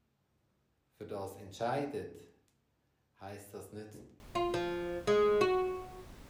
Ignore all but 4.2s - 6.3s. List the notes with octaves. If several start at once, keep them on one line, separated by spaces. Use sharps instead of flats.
F4
F3
G#3
F#4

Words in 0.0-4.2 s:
für das entscheidet, heißt das nicht,